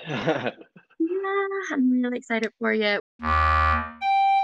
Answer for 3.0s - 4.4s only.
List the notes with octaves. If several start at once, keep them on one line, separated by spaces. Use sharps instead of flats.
D#2
G5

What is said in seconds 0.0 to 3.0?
yeah, I'm really excited for you.